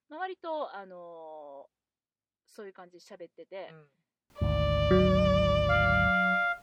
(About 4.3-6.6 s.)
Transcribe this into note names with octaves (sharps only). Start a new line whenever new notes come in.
G#1 D2 G#2 D5
F#3
F5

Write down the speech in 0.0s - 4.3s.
まあ、割と、あのーそういう感じで喋ってて、うん。